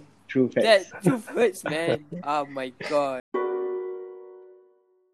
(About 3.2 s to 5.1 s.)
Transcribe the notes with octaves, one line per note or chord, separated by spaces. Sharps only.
F#4 A#4 B4 D5